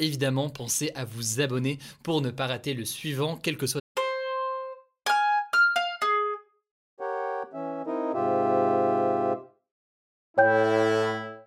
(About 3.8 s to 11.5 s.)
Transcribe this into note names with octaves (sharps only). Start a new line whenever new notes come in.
C5
G#5 F6
F6
F5
G#4
G4 A#4 C#5 F#5 G5
E3 C#4 E5
C4 D#4 E4 A#4 D#5
G#2 C3 F4 G4 E5
A2 E4 C#5 G5 G6